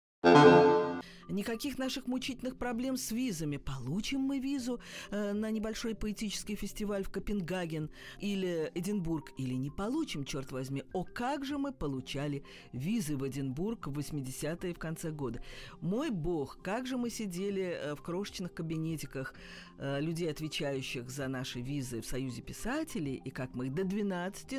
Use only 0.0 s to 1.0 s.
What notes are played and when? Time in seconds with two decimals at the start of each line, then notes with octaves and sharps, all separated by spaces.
0.24 F2
0.34 D3
0.44 F2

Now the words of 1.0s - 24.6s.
никаких наших мучительных проблем с визами. Получим мы визу э, на небольшой поэтический фестиваль в Копенгаген или Эдинбург, или не получим, черт возьми. О, как же мы получали визы в Эдинбург в 80-е в конце года. Мой бог, как же мы сидели э, в крошечных кабинетиках э, людей, отвечающих за наши визы в Союзе писателей, и как мы их до 12